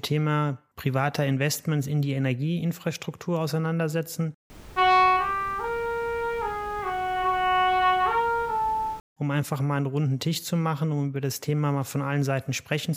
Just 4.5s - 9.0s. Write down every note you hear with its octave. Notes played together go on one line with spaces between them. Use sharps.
F#4
G4
A#4
G#4
F#4
F#4
A#4
A4